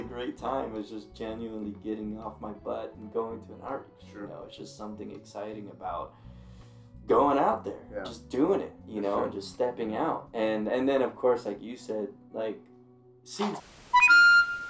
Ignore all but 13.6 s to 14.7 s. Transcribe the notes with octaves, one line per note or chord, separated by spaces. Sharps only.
B5
D#7
F6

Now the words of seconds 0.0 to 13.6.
great time was just genuinely getting off my butt and going to an art. Sure. you know it's just something exciting about going out there Yeah. just doing it you know Sure. and just stepping out and and then of course like you said like seeds